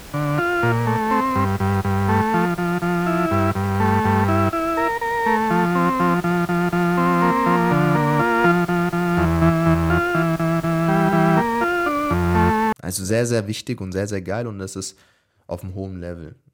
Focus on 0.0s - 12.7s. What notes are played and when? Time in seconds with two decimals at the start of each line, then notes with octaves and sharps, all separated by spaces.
0.14 D3
0.38 F4
0.63 A#2
0.86 A3
1.11 C4
1.36 G2
1.60 G2
1.85 G2
2.09 A3
2.34 F3
2.58 F3
2.82 F3
3.06 E4
3.31 G2
3.55 G2
3.80 A3
4.05 G2
4.28 E4
4.53 E4
4.77 A#4
5.01 A#4
5.26 A3
5.50 F3
5.75 C4
6.00 F3
6.24 F3
6.49 F3
6.73 F3
6.97 C4
7.22 A#3
7.46 F3
7.71 D3
7.95 A#3
8.19 F4
8.44 F3
8.68 F3
8.93 F3
9.17 E2
9.42 E3
9.66 E2
9.90 F4
10.15 E3
10.39 E3
10.64 E3
10.88 G3
11.12 E3
11.37 A#3
11.61 F4
11.86 D4
12.10 F2
12.35 A3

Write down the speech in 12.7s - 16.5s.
Also sehr, sehr wichtig und sehr, sehr geil und das ist auf einem hohen Level